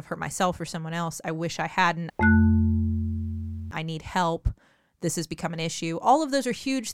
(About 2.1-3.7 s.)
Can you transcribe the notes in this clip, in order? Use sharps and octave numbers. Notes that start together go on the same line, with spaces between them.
F2 A3 F#6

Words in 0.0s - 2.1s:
have hurt myself or someone else. I wish I hadn't.